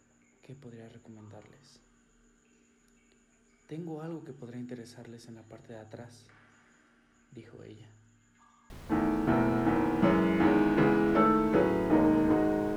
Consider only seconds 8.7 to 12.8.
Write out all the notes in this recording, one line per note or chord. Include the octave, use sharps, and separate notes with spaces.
E2 D#3 A3
F#1 E2 B2 A3 E4
F#1 E2 D#3
F#2 E3 G#3 C#4
E2 D#3 G#3
E2 C#3 E3 G#3
D#3 A3 E4 A4 C#5
A2 F#3 C#4 G#4 B4
E1 D#2 D#3 G#3 D#4
G#2 D#3 G#3 D#4 F#4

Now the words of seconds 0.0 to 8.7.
qué podría recomendarles. Tengo algo que podría interesarles en la parte de atrás, dijo ella.